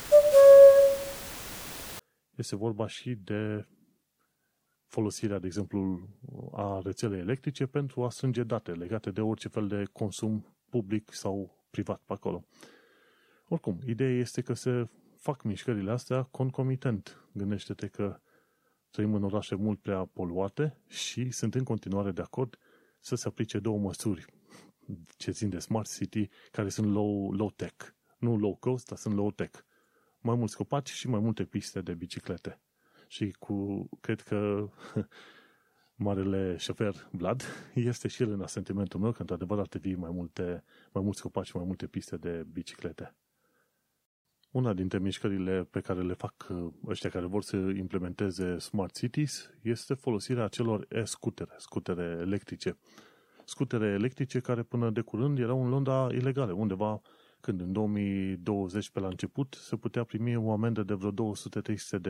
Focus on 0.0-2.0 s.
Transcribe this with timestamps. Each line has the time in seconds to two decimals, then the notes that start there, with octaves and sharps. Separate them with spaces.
0.12 D5
0.33 C#5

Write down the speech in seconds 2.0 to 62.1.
este vorba și de folosirea, de exemplu, a rețelei electrice pentru a strânge date legate de orice fel de consum public sau privat pe acolo. Oricum, ideea este că se fac mișcările astea concomitent. Gândește-te că trăim în orașe mult prea poluate și sunt în continuare de acord să se aplice două măsuri ce țin de Smart City, care sunt low, low tech. Nu low cost, dar sunt low tech. Mai mulți copaci și mai multe piste de biciclete. Și cu, cred că marele șofer Vlad este și el în asentimentul meu că într-adevăr ar trebui mai, multe, mai mulți copaci și mai multe piste de biciclete. Una dintre mișcările pe care le fac uh, ăștia care vor să implementeze Smart Cities este folosirea acelor e-scutere, scutere electrice. Scutere electrice care până de curând erau în Londra ilegale, undeva când în 2020 pe la început se putea primi o amendă de vreo 200-300 de